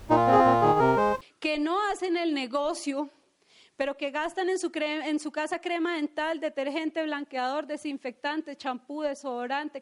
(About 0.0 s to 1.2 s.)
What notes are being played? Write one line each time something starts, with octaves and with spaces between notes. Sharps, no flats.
A#2 D#4
F4
C4 G#4
F4
A#2
D#3 G#4
C3 A#4
G#3 C5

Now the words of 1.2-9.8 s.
que no hacen el negocio, pero que gastan en su, en su casa crema dental, detergente, blanqueador, desinfectante, champú, desodorante,